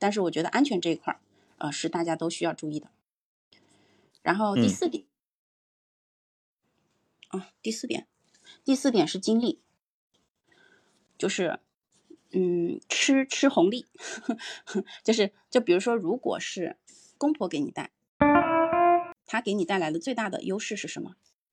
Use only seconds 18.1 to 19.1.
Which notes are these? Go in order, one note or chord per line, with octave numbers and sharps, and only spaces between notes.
D4
F4
E4
F4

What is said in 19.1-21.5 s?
他给你带来的最大的优势是什么？